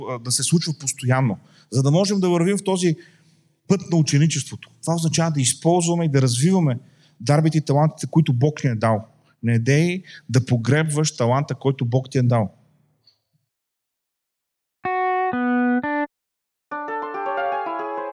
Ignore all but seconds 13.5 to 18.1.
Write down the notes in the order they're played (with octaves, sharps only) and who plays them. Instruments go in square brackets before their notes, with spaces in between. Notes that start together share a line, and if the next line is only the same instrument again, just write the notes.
[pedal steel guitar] F#4
B3
D4
[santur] D4
A4
C6
G4
C#5
F5
G#5
E4
G#4
C5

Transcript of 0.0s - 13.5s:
да се случва постоянно, за да можем да вървим в този път на ученичеството. Това означава да използваме и да развиваме дарбите и талантите, които Бог ни е дал. Не дей да погребваш таланта, който Бог ти е дал.